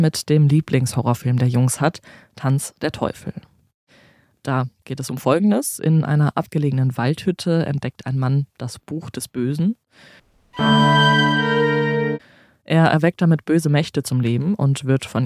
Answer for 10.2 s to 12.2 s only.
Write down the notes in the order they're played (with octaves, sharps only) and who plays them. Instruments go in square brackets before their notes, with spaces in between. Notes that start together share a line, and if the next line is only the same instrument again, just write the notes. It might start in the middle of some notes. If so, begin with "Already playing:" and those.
[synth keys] D3 A3 [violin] B5 G6
[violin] A#4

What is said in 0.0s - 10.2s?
mit dem Lieblingshorrorfilm der Jungs hat, Tanz der Teufel. Da geht es um Folgendes. In einer abgelegenen Waldhütte entdeckt ein Mann das Buch des Bösen.